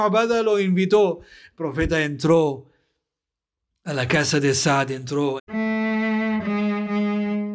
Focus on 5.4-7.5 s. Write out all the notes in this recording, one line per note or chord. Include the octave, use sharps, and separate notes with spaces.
A3
G#3
G#3